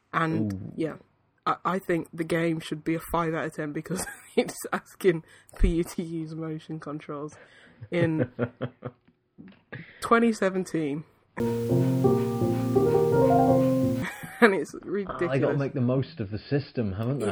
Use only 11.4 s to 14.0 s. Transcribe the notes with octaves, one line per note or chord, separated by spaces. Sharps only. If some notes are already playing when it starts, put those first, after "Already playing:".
Already playing: A#2 A#3 A#4
C3 F3 C4
A#2 A#3 G4
A#2 F3 C4
D#3 A#3 G4
A#4
G4
C3 D#3 C4 A#4
C5
F5
G5
C3 F3 C4 C5
A#2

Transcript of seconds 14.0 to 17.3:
and it's ridiculous. They got to make the most of the system, haven't they?